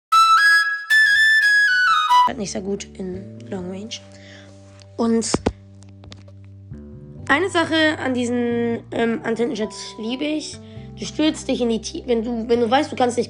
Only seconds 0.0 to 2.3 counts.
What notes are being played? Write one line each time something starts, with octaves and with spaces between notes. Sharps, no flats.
E6
G#6
A6
G#6
A6
G#6
F#6
E6
D#6
B5